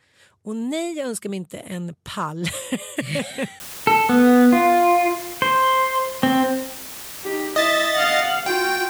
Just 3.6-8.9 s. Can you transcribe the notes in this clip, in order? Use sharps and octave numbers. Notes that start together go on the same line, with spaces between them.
A4
B3
F4
C5
C4
D#4 G4
E4 D#5 E5 A6
F5 F#5
F4 F#4 G5